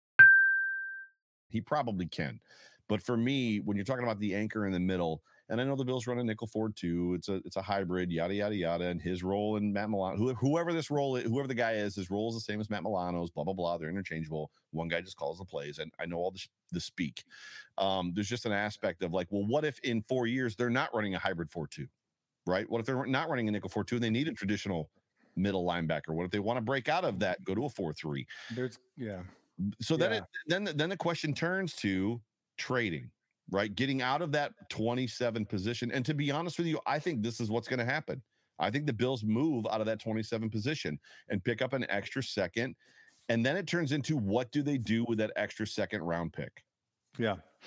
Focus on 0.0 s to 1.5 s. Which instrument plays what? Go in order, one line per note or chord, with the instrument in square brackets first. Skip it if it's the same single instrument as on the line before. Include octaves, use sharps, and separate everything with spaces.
[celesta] G6